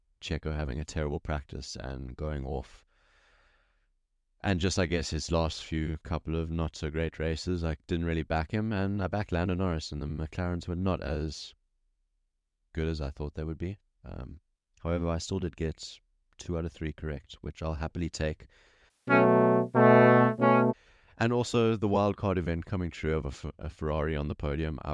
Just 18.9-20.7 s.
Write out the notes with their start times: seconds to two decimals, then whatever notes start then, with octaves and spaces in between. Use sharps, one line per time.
19.08 B2 F#3 A3 C#4
19.75 B2 A3
20.40 B2 A3 C#4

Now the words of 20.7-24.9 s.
And also the wildcard event coming true of a, a Ferrari on the podium, I